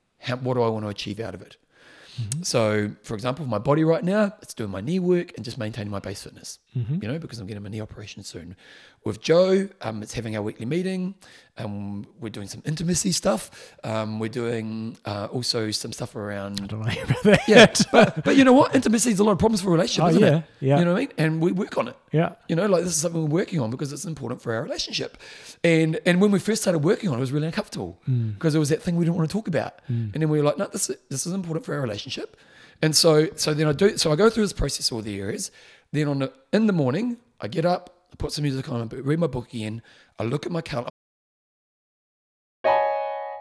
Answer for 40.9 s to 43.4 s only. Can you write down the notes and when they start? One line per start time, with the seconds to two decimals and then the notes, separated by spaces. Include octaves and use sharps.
42.64 C#5 D#5 F#5 G#5 A5 B5